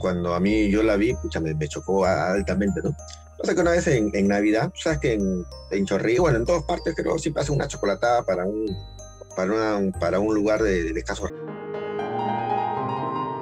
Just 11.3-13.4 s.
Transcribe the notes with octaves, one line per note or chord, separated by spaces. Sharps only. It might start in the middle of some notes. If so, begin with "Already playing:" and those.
Already playing: D#3 A#3
G#3
G#3
A#2 G5
A#5
G#3 G5
G#5
G#3 G#5
A#5
C3 C6
A#5
C6
D#3
A#5